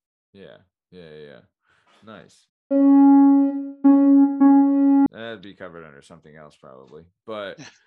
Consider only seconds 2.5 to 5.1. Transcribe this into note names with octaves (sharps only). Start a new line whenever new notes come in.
C#4
C#4
C#4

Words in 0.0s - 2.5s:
Yeah, yeah, yeah, yeah. Nice.